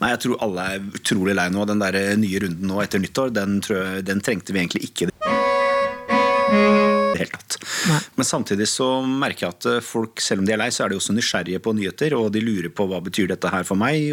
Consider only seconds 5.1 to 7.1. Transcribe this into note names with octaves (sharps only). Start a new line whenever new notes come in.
D#5
B3 C#5
B3 C#5
G#3